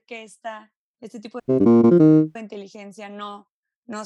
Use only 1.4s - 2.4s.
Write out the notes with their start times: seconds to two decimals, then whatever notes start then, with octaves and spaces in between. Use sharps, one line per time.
1.49 C3
1.60 G2
1.66 A#2
1.83 A#2
1.91 F3
2.00 D#3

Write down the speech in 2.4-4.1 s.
de inteligencia no, no